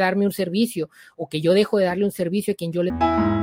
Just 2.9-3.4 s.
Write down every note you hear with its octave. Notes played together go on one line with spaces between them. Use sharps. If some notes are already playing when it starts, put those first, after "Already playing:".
Already playing: E2
E4 G#5
G#2